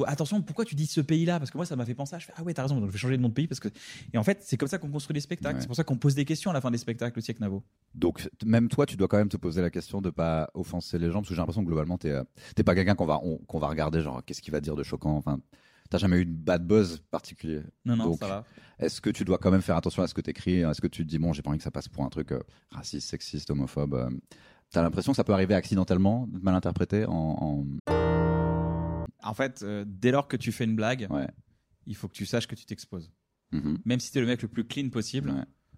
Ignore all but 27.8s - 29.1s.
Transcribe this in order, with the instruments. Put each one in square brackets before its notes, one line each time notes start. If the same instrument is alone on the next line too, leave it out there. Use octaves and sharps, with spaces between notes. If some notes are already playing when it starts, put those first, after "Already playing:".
[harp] A#1 E2 [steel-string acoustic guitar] D4 A#4